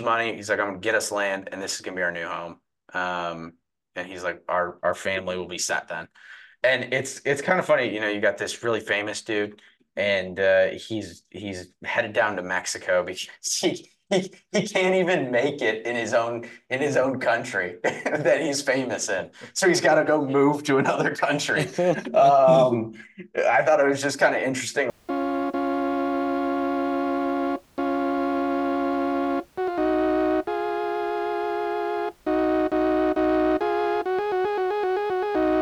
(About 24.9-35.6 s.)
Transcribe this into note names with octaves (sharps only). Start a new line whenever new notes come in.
C#4 F4
C#4 F4
C#4 F4
F#4
F4
D#4 F#4
F4 G#4
D#4 F#4
D#4 F#4
D#4 F#4
F4 G#4
F#4
G#4
F#4
G#4
F#4
G#4
F#4
G#4
F#4
G#4
D#4 F#4